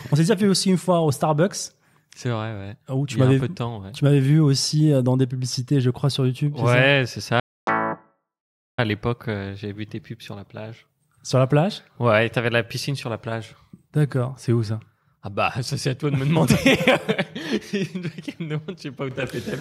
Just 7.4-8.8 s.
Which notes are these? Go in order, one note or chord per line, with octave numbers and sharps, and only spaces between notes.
A2 E3 A3 C#4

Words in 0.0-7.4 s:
on s'est déjà fait aussi une fois au Starbucks C'est vrai, ouais. où tu m'avais un peu de temps, ouais. tu m'avais vu aussi euh, dans des publicités, je crois, sur YouTube. Ouais, c'est ça.